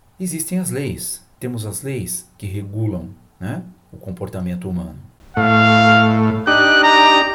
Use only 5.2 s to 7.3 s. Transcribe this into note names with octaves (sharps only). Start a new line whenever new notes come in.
A2 F5
D4 D#4 G4 F#6
A#5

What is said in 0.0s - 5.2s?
existem as leis. Temos as leis que regulam né, o comportamento humano.